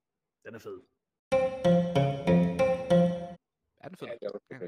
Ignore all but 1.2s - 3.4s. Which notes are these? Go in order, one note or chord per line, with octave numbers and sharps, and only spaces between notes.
C4
F3
C#3
F2
C4
F3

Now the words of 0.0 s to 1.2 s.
Den er fed.